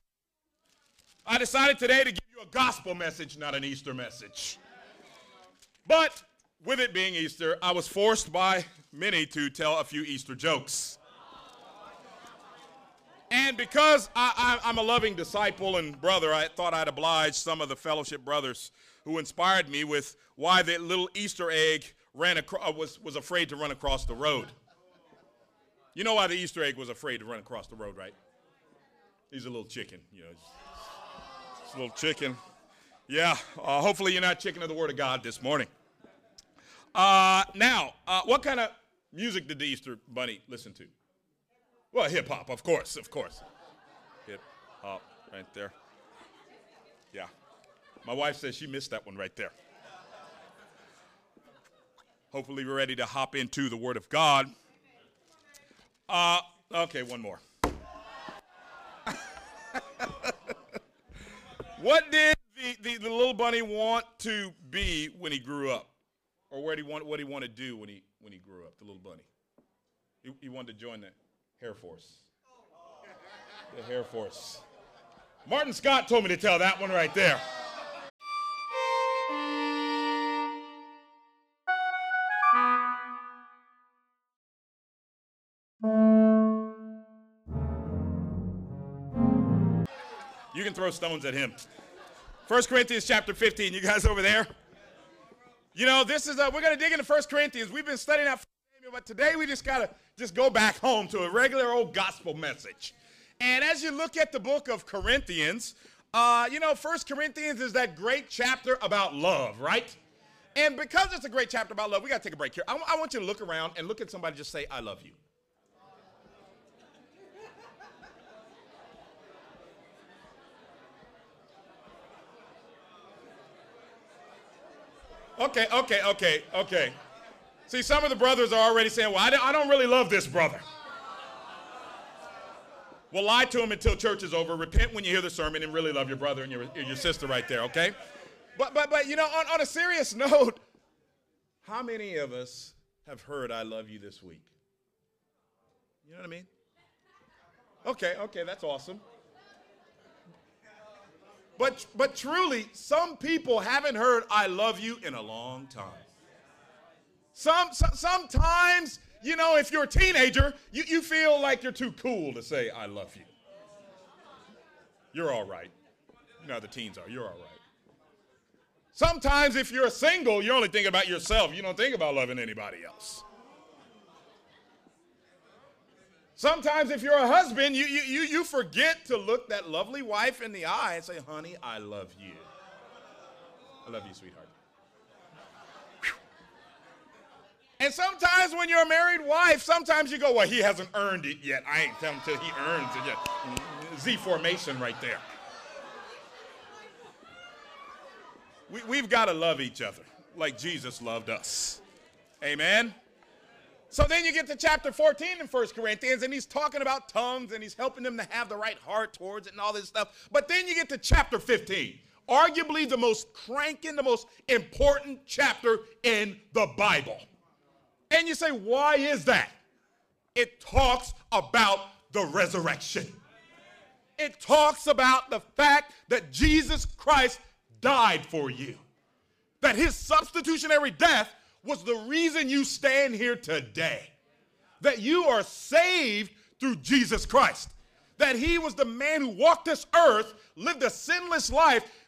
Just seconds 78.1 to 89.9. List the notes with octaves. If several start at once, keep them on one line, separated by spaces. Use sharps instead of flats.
D6
A#4 C5
D4 A#4
F#5
F#5
F#5
G#5
D6
B3
A3
D#2 C#3 A3
F2 D#3
F#1
C#3
F1 C#3 G#3 A#3 C4
A2 E3 G3 A#3